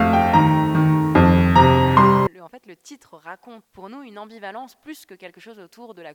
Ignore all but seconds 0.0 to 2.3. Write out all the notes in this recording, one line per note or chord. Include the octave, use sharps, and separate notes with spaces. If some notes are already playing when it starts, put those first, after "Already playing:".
Already playing: F2 A3 F5
G5
D#3 A#5
D#3
F2
C3 A#5
G3 C6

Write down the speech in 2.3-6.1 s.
fait, le titre raconte pour nous une ambivalence plus que quelque chose autour de la